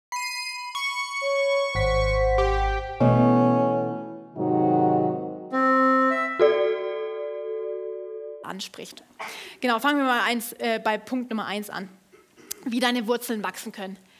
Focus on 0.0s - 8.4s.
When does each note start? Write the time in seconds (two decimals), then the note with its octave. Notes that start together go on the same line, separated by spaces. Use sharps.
0.12 B5 C7 D#7
0.75 C#6
1.22 C#5
1.75 G#1 C5 F#5 B6
2.38 G4
3.00 B2 E3 A3 C#4
4.36 G#2 C3 D#3 F#3 D#4 F#4
5.52 C4
6.10 E5
6.40 F#4 A4 D5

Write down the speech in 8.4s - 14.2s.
anspricht. Genau, fangen wir mal eins, äh, bei Punkt Nummer eins an. Wie deine Wurzeln wachsen können.